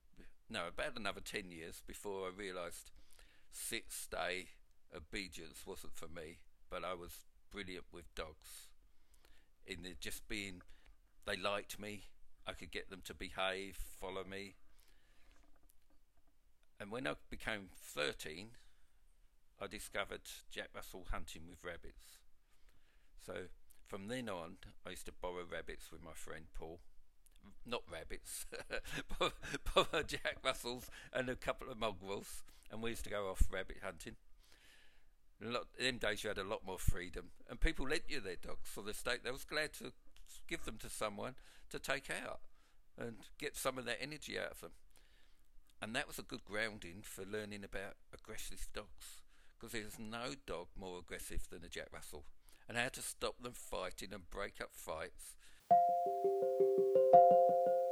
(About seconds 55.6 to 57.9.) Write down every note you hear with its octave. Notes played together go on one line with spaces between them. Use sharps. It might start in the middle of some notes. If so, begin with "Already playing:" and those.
C5 F5
C5
G4
G4
C5
G4
G4
C5
C5 F5
C5
C5
C5